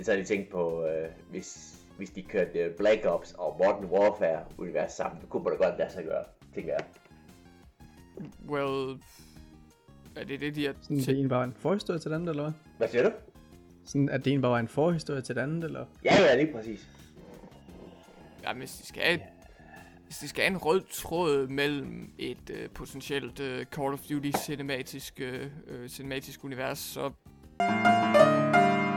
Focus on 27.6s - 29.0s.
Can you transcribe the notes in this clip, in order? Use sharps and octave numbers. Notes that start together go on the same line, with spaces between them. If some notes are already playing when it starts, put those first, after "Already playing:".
Already playing: G3 F5
A2
A2 F5
A2
D5
D3 D#5
D3
G3 F5